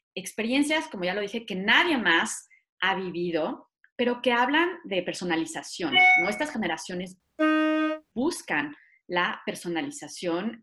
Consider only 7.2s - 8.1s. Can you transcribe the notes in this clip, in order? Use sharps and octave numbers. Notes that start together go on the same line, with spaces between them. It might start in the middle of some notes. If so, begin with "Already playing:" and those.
D#4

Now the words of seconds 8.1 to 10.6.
buscan la personalización